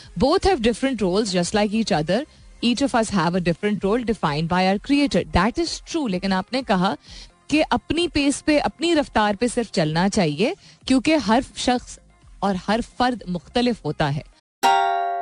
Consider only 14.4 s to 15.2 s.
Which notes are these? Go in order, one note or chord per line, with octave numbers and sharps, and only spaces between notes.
G4 C#5 F5 A#5